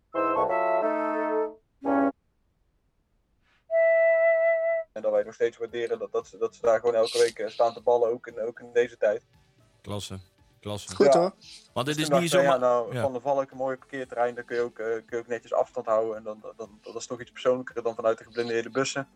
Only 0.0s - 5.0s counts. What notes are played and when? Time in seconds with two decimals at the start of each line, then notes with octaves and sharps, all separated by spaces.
0.14 G#2 E3 C5 C6 E6
0.36 C2 G#3 E4 A4 B4 C#6
0.49 F#3 F4 A4 E5
0.82 A3 D#4 A4
1.84 E2 G2 C#4
3.71 E5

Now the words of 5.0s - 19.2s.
En dat wij nog steeds waarderen dat, dat, ze, dat ze daar gewoon elke week staan te ballen, ook in, ook in deze tijd. Klasse. Klasse. Goed Ja. hoor. Want dit Dus is niet zomaar... ja, nou, ja. Van de Valk, een mooi parkeerterrein, daar kun je ook, eh, kun je ook netjes afstand houden. En dan, dan, dat is toch iets persoonlijker dan vanuit de geblindeerde bussen.